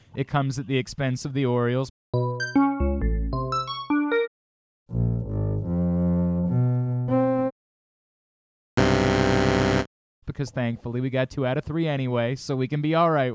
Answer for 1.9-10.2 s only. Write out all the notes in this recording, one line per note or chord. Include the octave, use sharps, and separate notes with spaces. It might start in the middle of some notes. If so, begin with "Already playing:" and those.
B2
G6
C#4
C#2
A1
C3
E6
C#6
D4
A#4
A#1
G#1
F2
B2
C4
B1 G2 C3